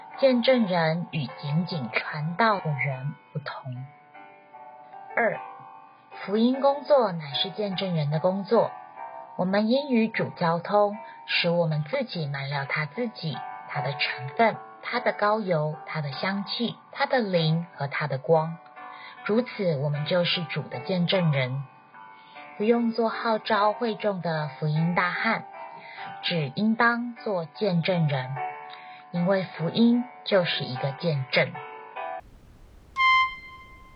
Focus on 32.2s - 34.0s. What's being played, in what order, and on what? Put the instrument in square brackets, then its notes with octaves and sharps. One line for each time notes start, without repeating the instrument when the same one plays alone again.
[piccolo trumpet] C6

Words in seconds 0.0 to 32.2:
见证人与仅仅传道的人不同。二，福音工作乃是见证人的工作。我们应与主交通，使我们自己满了他自己、他的成分、他的膏油、他的香气、他的灵和他的光。如此，我们就是主的见证人。不用做号召会众的福音大汉，只应当做见证人。因为福音就是一个见证。